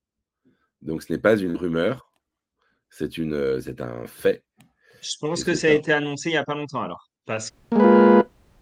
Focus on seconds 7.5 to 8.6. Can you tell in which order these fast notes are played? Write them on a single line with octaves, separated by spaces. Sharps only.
A#3 G#3 B4 F4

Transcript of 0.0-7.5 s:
Donc ce n'est pas une rumeur, c'est, une, c'est un fait. Je pense et que ça a été annoncé il n'y a pas longtemps alors, parce